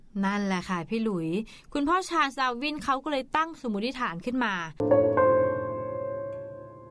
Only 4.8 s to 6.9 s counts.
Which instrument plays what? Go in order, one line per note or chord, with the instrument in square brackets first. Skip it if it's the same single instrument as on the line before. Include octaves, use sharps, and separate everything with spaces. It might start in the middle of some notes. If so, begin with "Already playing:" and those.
Already playing: [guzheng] A2 F3 A#3 D4 [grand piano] C5
[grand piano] C#5
C5